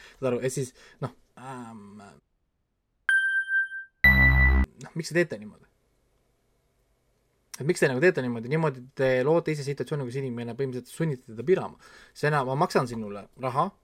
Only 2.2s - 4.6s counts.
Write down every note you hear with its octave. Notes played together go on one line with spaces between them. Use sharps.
G6
C2 B6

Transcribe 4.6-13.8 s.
noh, miks te teete niimoodi? Et miks te nagu teete niimoodi, niimoodi te loote ise situatsiooni, kus inimene põhimõtteliselt sunnite teda pirama. sina, ma maksan sinule raha,